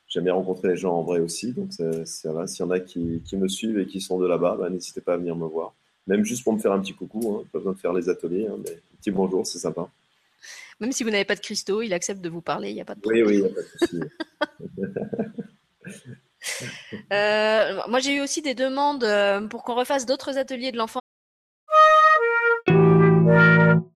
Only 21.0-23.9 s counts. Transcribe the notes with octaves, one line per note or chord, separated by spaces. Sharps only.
D#5 D#6
A#4
A2 E3 F#4 G4
A#4 D5